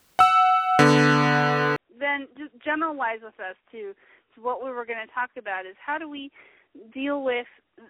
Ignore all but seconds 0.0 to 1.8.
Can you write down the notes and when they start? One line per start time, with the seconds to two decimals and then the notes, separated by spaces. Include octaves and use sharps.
0.19 F#5 E6
0.79 D3 B3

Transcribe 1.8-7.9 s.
Then just generalize with us to what we were going to talk about is how do we deal with